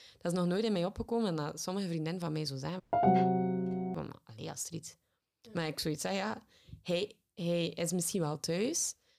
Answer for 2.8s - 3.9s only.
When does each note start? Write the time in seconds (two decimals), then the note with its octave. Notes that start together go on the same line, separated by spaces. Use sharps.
2.93 F5
3.02 C3 F#3 F#5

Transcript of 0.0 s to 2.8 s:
Dat is nog nooit in mij opgekomen en dat sommige vriendinnen van mij zo zeggen